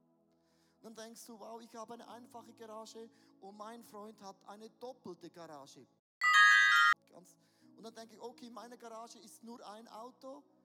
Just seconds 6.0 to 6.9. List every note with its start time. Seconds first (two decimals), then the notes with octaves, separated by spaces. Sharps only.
6.21 D#6 B6
6.34 C#6 D#6 G#6 A#6 G7
6.51 G6 G7
6.72 F6 G7